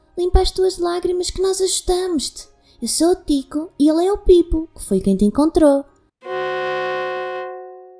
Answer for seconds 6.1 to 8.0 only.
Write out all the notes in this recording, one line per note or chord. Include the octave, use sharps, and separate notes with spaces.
F#4 C5